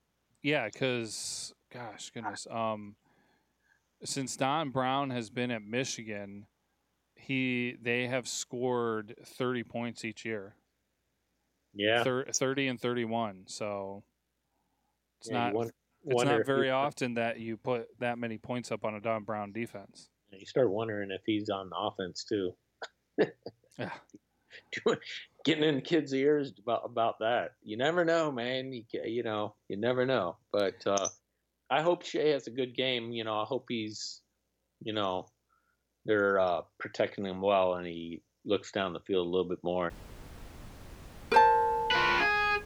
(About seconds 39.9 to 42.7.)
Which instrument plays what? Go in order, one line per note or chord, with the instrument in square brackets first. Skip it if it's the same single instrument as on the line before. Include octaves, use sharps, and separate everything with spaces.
[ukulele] A#4 C5 A5
[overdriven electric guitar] F4 B4
G#4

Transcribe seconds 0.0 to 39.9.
yeah, because gosh, goodness, um, since Don Brown has been at Michigan, he they have scored 30 points each year. Yeah, Thir- thirty and thirty-one. So it's yeah, not wonder, it's not very often that you put that many points up on a Don Brown defense. You start wondering if he's on offense too. Yeah. Getting in kids' ears about about that. You never know, man. You you know you never know. But uh, I hope Shea has a good game. You know, I hope he's, you know, they're uh, protecting him well, and he looks down the field a little bit more